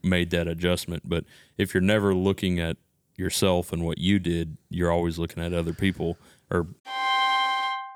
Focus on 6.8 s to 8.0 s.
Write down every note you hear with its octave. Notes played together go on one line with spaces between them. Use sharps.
G5 C6